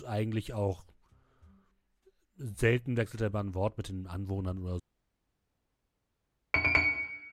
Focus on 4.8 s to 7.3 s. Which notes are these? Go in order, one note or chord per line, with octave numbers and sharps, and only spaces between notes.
C#7
D7
C#7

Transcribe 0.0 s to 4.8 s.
eigentlich auch selten wechselt er mal ein Wort mit den Anwohnern oder